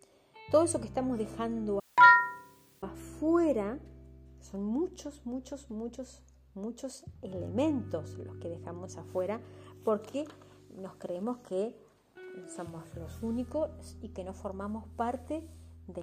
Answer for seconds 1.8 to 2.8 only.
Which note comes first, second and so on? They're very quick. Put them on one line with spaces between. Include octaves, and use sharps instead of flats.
B5 F6 A#6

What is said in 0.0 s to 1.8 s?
todo eso que estamos dejando